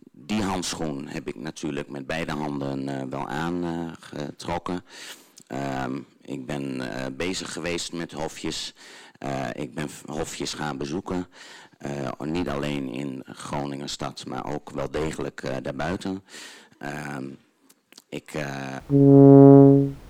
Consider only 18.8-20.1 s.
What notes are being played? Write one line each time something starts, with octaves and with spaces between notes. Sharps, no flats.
C#3